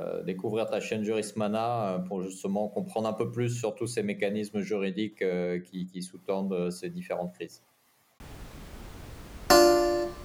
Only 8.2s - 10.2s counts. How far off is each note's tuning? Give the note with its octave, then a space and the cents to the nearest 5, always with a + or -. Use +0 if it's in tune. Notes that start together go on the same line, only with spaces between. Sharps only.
D4 +0 F4 +0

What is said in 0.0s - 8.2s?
découvrir ta chaîne Jurismana pour justement comprendre un peu plus sur tous ces mécanismes juridiques qui sous-tendent ces différentes crises.